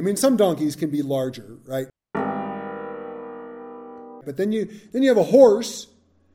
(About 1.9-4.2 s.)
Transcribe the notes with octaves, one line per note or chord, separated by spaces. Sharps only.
G#1 D#3 G3 B3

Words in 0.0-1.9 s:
I mean, some donkeys can be larger, right?